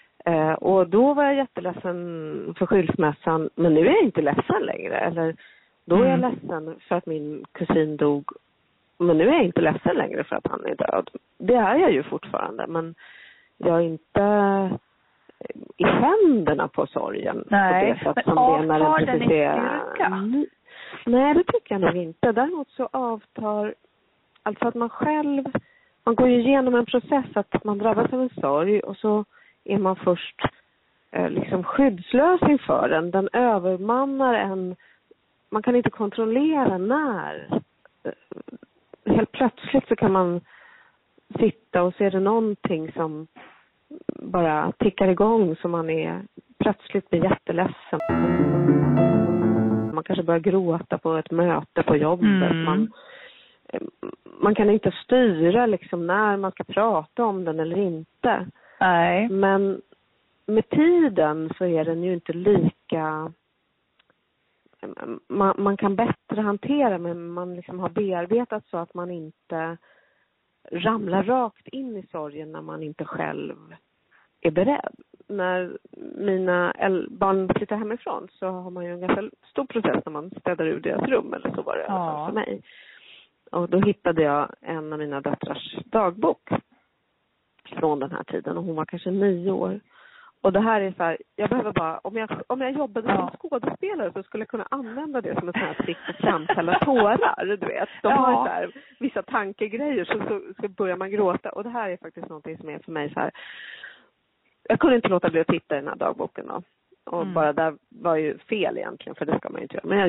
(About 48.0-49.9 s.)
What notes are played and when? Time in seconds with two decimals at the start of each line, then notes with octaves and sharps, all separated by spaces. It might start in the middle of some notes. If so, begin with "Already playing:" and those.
Already playing: E5
48.09 E2
48.23 F3
48.39 D3
48.53 F3
48.68 D3
48.83 E2
48.97 F3 E5
49.13 A2
49.27 F3
49.42 A2
49.56 A2
49.71 A2